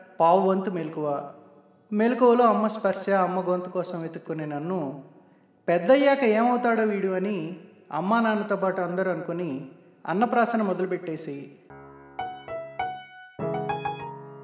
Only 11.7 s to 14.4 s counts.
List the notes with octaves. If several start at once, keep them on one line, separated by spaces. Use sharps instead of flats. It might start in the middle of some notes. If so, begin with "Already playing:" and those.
Already playing: C#2 C#3
F#5
E5
F#5
C#3 E3 G#3 E5
F#5
G#5
G#5
A#5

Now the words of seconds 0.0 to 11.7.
పావు వంతు మెలకువ. మెలకువలో అమ్మ స్పర్శ అమ్మ గొంతు కోసం వెతుక్కునే నన్ను పెద్దయ్యాక ఏమవుతాడో వీడు అని అమ్మా నాన్నతో పాటు అందరూ అనుకుని అన్నప్రాసన మొదలుపెట్టేసి